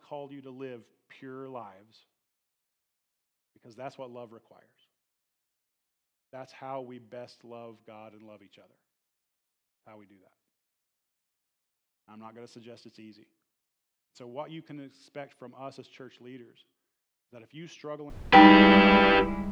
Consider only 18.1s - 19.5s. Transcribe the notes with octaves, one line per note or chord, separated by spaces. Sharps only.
G3 G#3 D#4 E4 G4 B4 G5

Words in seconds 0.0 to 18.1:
called you to live pure lives because that's what love requires. That's how we best love God and love each other. How we do that. I'm not going to suggest it's easy. So, what you can expect from us as church leaders is that if you struggle